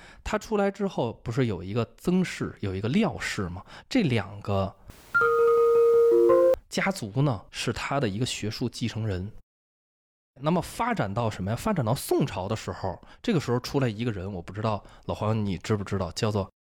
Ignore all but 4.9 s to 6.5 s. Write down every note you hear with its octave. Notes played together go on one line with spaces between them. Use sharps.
F6
A#4 D#6
A#4
D#6
A#4
A#4
A#4
F4
C5 C6